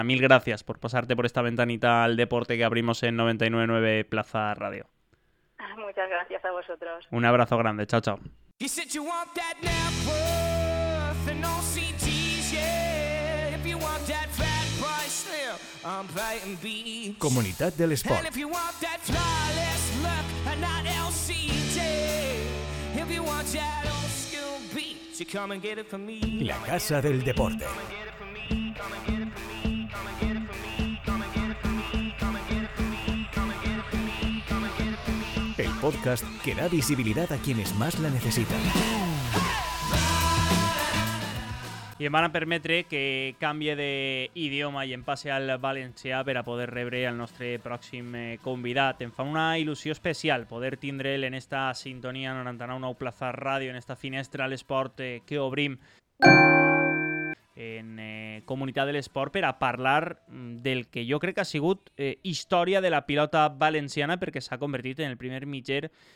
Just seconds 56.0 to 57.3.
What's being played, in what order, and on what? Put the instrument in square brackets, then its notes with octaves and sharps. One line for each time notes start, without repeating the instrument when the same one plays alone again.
[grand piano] D#3 F4 G5 [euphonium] C#4 [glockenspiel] G6 D7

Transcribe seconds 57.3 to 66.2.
en eh, Comunitat de l'Esport per a parlar mm, del que jo crec que ha sigut història de la pilota valenciana perquè s'ha convertit en el primer mitger